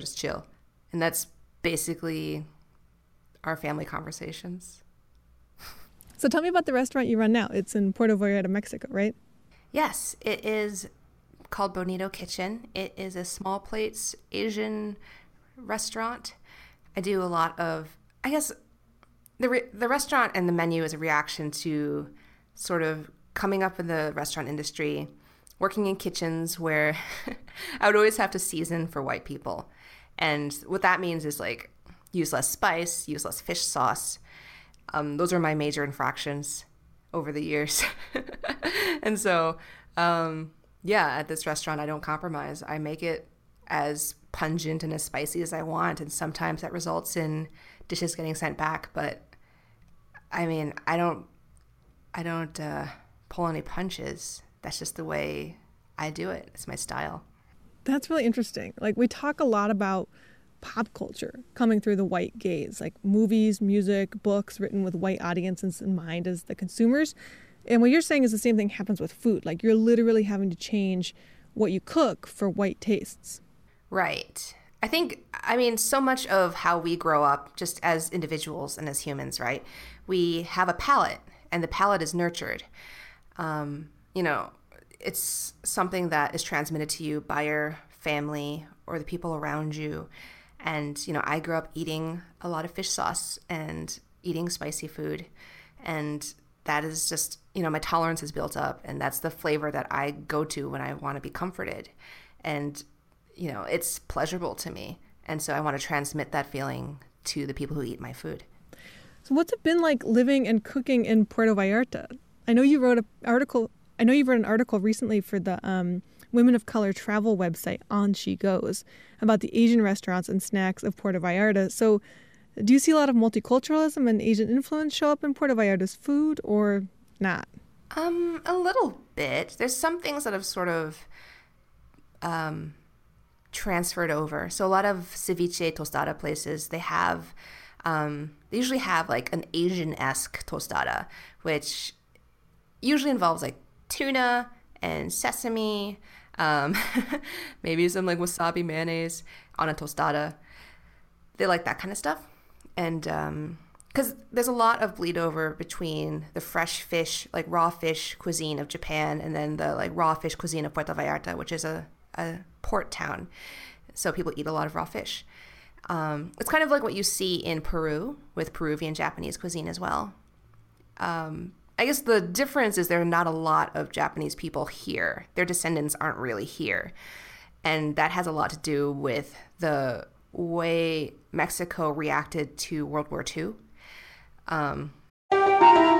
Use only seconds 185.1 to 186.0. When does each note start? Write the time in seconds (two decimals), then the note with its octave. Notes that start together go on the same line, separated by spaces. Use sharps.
185.32 G4 G5
185.46 G4
185.60 F4 A#5
185.75 E4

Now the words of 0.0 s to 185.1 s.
just chill." And that's basically our family conversations. So tell me about the restaurant you run now. It's in Puerto Vallarta, Mexico, right? Yes, it is called Bonito Kitchen. It is a small plates Asian restaurant. I do a lot of, I guess, the re- the restaurant and the menu is a reaction to sort of coming up in the restaurant industry, working in kitchens where I would always have to season for white people. And what that means is like use less spice, use less fish sauce. Um, those are my major infractions over the years. and so, um, yeah, at this restaurant, I don't compromise. I make it as pungent and as spicy as I want. And sometimes that results in dishes getting sent back. But I mean, I don't, I don't uh, pull any punches. That's just the way I do it. It's my style. That's really interesting. Like we talk a lot about pop culture coming through the white gaze, like movies, music, books written with white audiences in mind as the consumers. And what you're saying is the same thing happens with food. Like you're literally having to change what you cook for white tastes. Right. I think, I mean, so much of how we grow up just as individuals and as humans, right? We have a palate, and the palate is nurtured. Um, you know, it's something that is transmitted to you by your family or the people around you. And, you know, I grew up eating a lot of fish sauce and eating spicy food. And that is just, you know, my tolerance is built up. And that's the flavor that I go to when I want to be comforted. And, you know, it's pleasurable to me. And so I want to transmit that feeling to the people who eat my food. So, what's it been like living and cooking in Puerto Vallarta? I know you wrote an article. I know you wrote an article recently for the um, Women of Color travel website On She Goes about the Asian restaurants and snacks of Puerto Vallarta. So, do you see a lot of multiculturalism and Asian influence show up in Puerto Vallarta's food or not? Um, a little bit. There's some things that have sort of um, transferred over. So a lot of ceviche tostada places they have um, they usually have like an Asian esque tostada, which usually involves like tuna and sesame, um, maybe some like wasabi mayonnaise on a tostada. They like that kind of stuff. And because um, there's a lot of bleed over between the fresh fish, like raw fish cuisine of Japan, and then the like raw fish cuisine of Puerto Vallarta, which is a, a port town. So people eat a lot of raw fish. Um, it's kind of like what you see in Peru with Peruvian Japanese cuisine as well. Um, I guess the difference is there are not a lot of Japanese people here. Their descendants aren't really here. And that has a lot to do with the way Mexico reacted to World War II. Um,